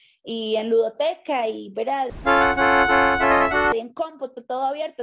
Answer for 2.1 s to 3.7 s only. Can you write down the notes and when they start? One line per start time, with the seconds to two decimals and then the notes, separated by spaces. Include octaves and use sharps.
2.26 C#4 F4 A4 F5
2.40 F#5
2.57 C#4 F4 A4 F#5
2.88 C#4 F4 A4
3.20 C#4 F4 A4 E5
3.30 D#5
3.40 E5
3.51 D4 F#4 A4 F#5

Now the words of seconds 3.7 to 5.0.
En cómputo, todo abierto.